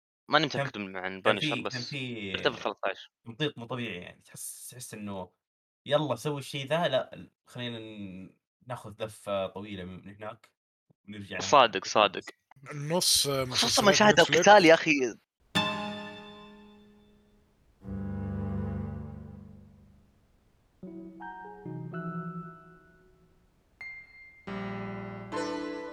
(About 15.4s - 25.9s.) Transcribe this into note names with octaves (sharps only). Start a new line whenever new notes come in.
G#3 A5
D2 G2
F#3 E4
F#5 G#5 A#5 G6
G#4
C3 E3 F#3 D#4 F#4
E3 F3 F#4 E5 E6 F#6
C7
A#1 G3
D4 E4 A4 B4 C6